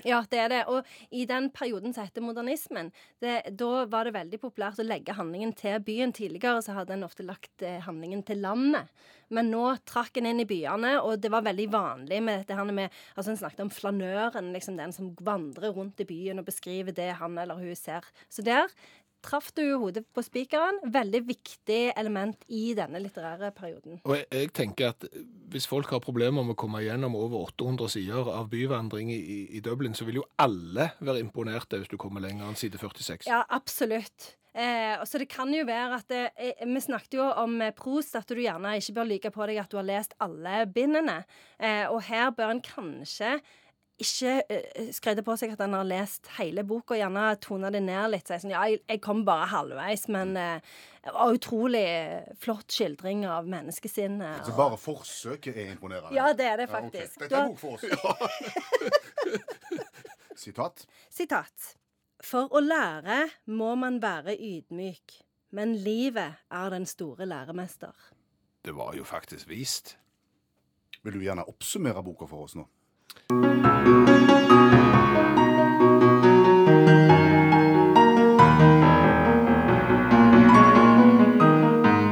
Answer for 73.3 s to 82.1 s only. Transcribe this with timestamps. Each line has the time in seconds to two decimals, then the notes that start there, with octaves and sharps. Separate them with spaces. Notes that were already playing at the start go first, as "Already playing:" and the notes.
Already playing: B2
73.43 C#4
73.64 C#2 E6
73.86 B2
74.07 C#4
74.29 C#4
74.50 B2 D#6
74.72 C#2
74.93 C#2 C#6
75.15 D#4
75.36 B2 A#5
75.58 D#4
75.80 B2
76.01 B2
76.23 F#3
76.44 F#3
76.66 D#3
76.87 D#3
77.09 F#2 G#5
77.31 D#3
77.52 D#3 G#5
77.74 F#3
77.95 A#3 A#5
78.17 A#3
78.39 D#2 B5
78.59 D#3
78.82 E1
79.03 E1
79.25 A#3
79.47 E1
79.68 B1
79.89 B1
80.11 A#2
80.32 B1
80.49 B5
80.54 G#3 C#6
80.75 A#2
80.98 B3
81.19 G#3
81.40 D#3 D#6
81.62 A#3
81.84 G#2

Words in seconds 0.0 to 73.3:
Ja, det er det. Og i den perioden som heter modernismen, det, da var det veldig populært å legge handlingen til byen. Tidligere så hadde en ofte lagt eh, handlingen til landet. Men nå trakk en inn i byene, og det var veldig vanlig med dette her med Altså en snakket om flanøren, liksom den som vandrer rundt i byen og beskriver det han eller hun ser. Så der traff du hodet på spikeren. Veldig viktig element i denne litterære perioden. Og jeg, jeg tenker at hvis folk har problemer med å komme gjennom over 800 sider av byvandring i, i Dublin, så vil jo alle være imponerte hvis du kommer lenger enn side 46. Ja, absolutt. Eh, så det kan jo være at det, eh, Vi snakket jo om eh, prost, at du gjerne ikke bør like på deg at du har lest alle bindene. Eh, og her bør en kanskje ikke eh, skryte på seg at en har lest hele boka, gjerne tone det ned litt. Si sånn, ja, jeg, jeg kom bare halvveis, men uh, utrolig flott skildring av menneskesinnet. Så og- bare forsøket er imponerende? Ja, det er det Ja, okay. faktisk. Dette er bok for oss. Sitat. Sitat. For å lære må man være ydmyk, men livet er den store læremester. Det var jo faktisk vist. Vil du gjerne oppsummere boka for oss nå?